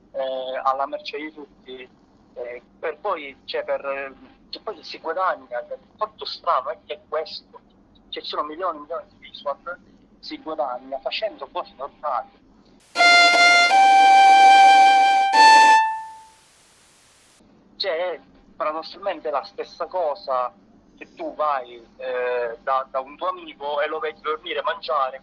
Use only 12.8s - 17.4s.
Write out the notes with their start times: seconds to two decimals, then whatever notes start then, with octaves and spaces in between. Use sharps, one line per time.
12.98 F5
13.37 F5
13.77 G5
15.35 A5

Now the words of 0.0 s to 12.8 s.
eh, alla merce di tutti eh, per poi, cioè, per, eh, che poi si guadagna il fatto strano è che è questo. Ci sono milioni e milioni di visual si guadagna facendo cose normali